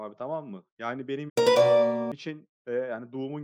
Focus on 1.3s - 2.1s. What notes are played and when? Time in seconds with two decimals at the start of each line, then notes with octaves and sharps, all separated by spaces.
1.37 A#4
1.46 B4
1.56 B2 A#3 D5